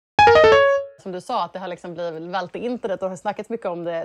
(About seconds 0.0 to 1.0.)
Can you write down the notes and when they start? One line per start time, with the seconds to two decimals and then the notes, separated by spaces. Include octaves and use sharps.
0.19 G#5
0.27 A#4
0.35 D#5
0.44 A4
0.52 C#5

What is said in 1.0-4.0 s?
Som du sa, att det har liksom blivit vält i internet och har snackats mycket om det.